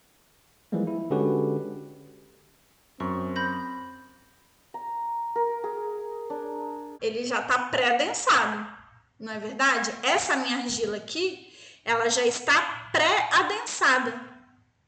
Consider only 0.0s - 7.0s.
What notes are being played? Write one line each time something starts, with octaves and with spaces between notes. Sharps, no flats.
E3 F3 G3 G#3 A#3
E4
D3 G#3 C#4 F#4 G4 B4
F#2 C4 C#6
B5 G6 A#6
A#5
A#4
G#4
D4